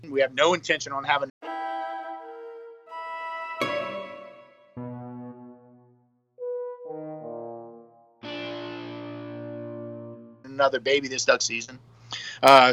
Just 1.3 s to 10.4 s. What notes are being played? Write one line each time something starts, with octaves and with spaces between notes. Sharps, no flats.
E4 G5
A#4
E5 B5
G3 D4 F4 C#5
B2
B4
D#3
A#2
A#2 D4